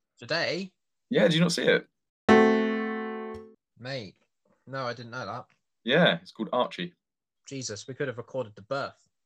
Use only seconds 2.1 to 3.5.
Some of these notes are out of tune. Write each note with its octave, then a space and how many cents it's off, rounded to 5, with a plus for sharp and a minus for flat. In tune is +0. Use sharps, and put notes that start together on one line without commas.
A3 +0 C4 +0 F#4 +0